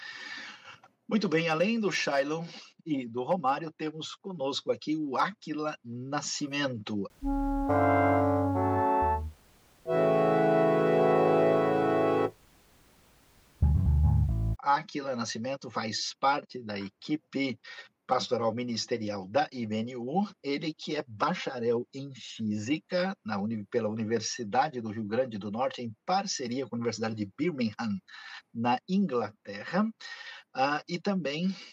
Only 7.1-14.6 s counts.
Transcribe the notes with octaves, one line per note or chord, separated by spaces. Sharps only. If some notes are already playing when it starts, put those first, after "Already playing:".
D1 C#4
G2 D3 E4 C5 F5
F#3 A3 A5
D#2
A2 C#3 E3 F#4 B4 E5
D2 B2 G3
F#2 C3 E3
D2 B2
D2 G#2 D3
A1